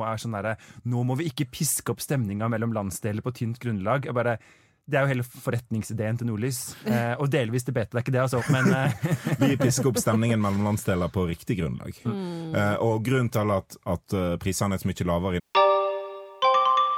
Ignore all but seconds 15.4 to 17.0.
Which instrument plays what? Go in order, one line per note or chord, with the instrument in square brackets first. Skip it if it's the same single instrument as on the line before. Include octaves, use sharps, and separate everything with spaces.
[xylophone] G4 D5 G5 A#5 D6
C5 G5 C6
D6
C6
D6